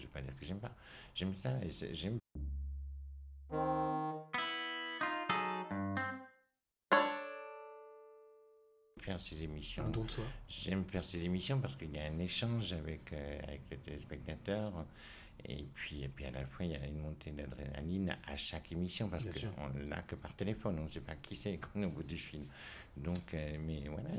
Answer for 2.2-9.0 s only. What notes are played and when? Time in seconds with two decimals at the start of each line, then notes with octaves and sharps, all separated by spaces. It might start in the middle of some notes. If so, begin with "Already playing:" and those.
2.35 C#2
3.52 D#3 C4
4.34 B3 E4
5.01 D#4 F4
5.29 F#3 D#4 G#4 A4
5.71 G2
5.97 C4
6.92 D4 A4 C#5